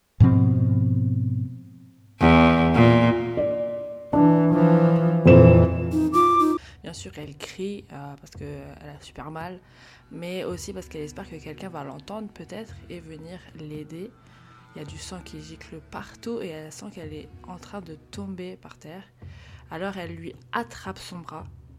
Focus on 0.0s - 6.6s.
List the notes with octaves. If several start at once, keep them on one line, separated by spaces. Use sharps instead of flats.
G#2 B2 F3 C4
E2
A#2
D5
E3 D4
E3 F3
F2 A#2 E3 C5 E7
D#4
F4 D6
D#4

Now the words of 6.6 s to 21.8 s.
Bien sûr, elle crie euh, parce qu'elle a super mal, mais aussi parce qu'elle espère que quelqu'un va l'entendre peut-être et venir l'aider. Il y a du sang qui gicle partout et elle sent qu'elle est en train de tomber par terre. Alors elle lui attrape son bras,